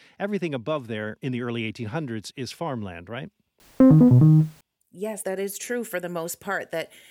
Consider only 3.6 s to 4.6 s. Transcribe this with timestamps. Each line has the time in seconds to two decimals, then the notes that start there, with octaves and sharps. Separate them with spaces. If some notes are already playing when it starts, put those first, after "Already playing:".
3.80 C4
3.90 D#3
4.01 B3
4.11 B2
4.21 D#3